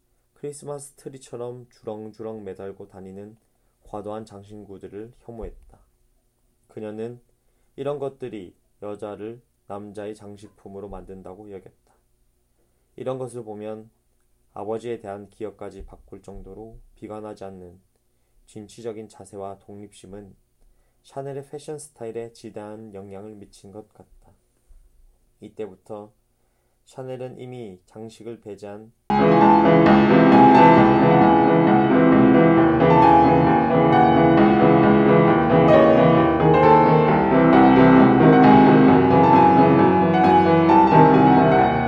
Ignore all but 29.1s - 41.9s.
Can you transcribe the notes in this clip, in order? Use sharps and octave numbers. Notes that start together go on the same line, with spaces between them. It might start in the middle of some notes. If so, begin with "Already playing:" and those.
Already playing: C#2 G#5
C#3 E3
G#5
C#2 A5
C#3 E3
C#2
C3 E3
C#2 G#5
C3 E3 A5
C#2
C#3 E3
F#5
C#2 G#5
C#3 E3
C#2 F#5
C3 E3
C#2
C3 E3
D#2
C#3 E3
A5
D#2 G#5
C#3 E3
D#2
C#3 E3
D#2 F#5
C#3 E3
C#2
C#3 E3
C#2
C#3 E3
D#2
C#3 E3
D#5
D#2 C#5
C#3 E3
D#2
D#3 G#4
C5
D#2 A4
D#3
C2
C3 E3
C2 F#5
C3 E3
C#2
C3 D#3
F#5
C#2 G#5
C3 D#3
F#2
C#3 E3 G#5
A5
F#2 G#5
C#3 E3
F#2
E3
F#5
F#2 G#5
E3
C2 A5
A5
C3 D#3 G#5
C2 G#5
F#5
C3 D#3 E5
F#5
D#2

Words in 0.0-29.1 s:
크리스마스 트리처럼 주렁주렁 매달고 다니는 과도한 장신구들을 혐오했다. 그녀는 이런 것들이 여자를 남자의 장식품으로 만든다고 여겼다. 이런 것을 보면 아버지에 대한 기억까지 바꿀 정도로 비관하지 않는 진취적인 자세와 독립심은 샤넬의 패션 스타일에 지대한 영향을 미친 것 같다. 이때부터 샤넬은 이미 장식을 배제한